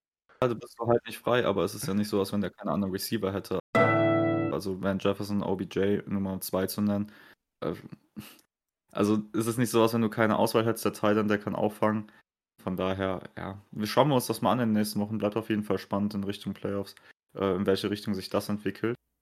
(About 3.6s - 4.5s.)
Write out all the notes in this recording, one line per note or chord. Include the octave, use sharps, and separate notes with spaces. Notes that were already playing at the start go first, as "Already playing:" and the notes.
E2 A2 D3 E5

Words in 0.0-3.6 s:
Also bist du halt nicht frei, aber es ist ja nicht so, als wenn der keine anderen Receiver hätte.